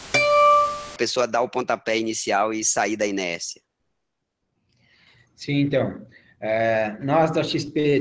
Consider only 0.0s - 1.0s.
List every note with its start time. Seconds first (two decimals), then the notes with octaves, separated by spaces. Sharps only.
0.14 D5